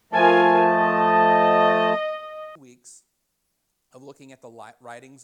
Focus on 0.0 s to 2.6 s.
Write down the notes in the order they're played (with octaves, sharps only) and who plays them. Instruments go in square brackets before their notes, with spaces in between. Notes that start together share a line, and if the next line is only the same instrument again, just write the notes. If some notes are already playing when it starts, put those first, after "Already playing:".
[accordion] F3 A3 A5 [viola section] F4 A#4 G#5
[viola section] D#5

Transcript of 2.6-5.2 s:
weeks of looking at the writings